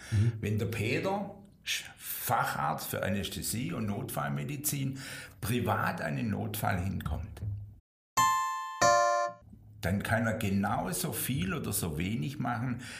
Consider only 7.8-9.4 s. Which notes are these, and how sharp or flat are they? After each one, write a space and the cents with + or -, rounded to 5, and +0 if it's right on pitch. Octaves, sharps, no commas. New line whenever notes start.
A5 +0 C6 +0
F4 +0 D5 +0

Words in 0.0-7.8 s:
Mhm. Wenn der Peter, Facharzt für Anästhesie und Notfallmedizin, privat an den Notfall hinkommt,